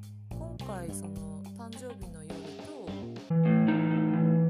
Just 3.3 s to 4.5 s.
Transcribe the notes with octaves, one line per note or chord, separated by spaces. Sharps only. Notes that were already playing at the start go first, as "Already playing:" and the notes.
Already playing: E3
A2
E3 D#4
A2
E3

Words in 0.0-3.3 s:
今回その誕生日の夜と、